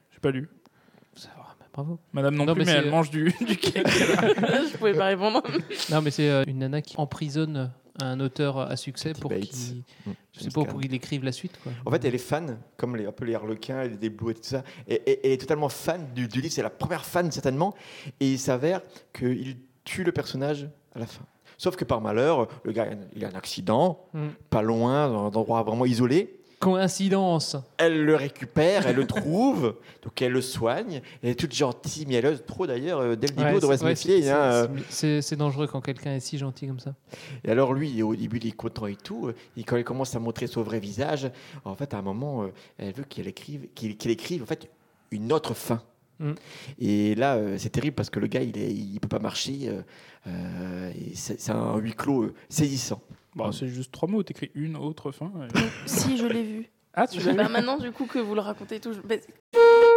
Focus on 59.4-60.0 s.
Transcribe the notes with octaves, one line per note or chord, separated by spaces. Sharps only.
A#4